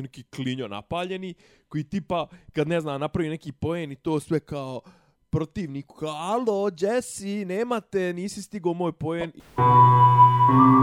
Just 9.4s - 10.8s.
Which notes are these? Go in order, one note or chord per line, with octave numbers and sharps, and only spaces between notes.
B2 B5
C3 C#6
D6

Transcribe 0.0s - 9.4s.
neki klinjo napaljeni, koji tipa, kad ne znam, napravi neki poen i to sve kao protivniku, kao, alo, Jesse, nemate, nisi stigao moj poen.